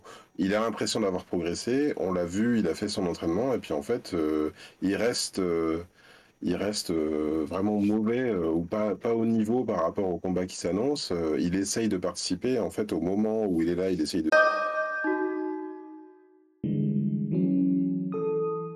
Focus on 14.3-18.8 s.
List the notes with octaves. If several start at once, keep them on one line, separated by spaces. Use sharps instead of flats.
D#5 D6 G6
D#4 F#4
D3 E3 G3 G#3
E3 F#3 C#4
E3 A4 D#6